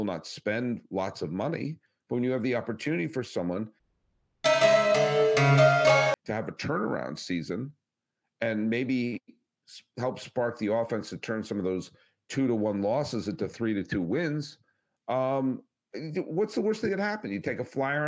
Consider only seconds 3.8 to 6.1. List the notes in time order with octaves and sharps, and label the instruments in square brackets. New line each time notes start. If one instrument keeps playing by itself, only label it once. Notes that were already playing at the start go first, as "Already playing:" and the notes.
[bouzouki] D#4 E4
G#3 E5
D3
C#3
D#5 F5
D#4 C#5 G#5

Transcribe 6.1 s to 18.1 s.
to have a turnaround season and maybe help spark the offense to turn some of those two to one losses into three to two wins, um, what's the worst thing that happened? You take a flyer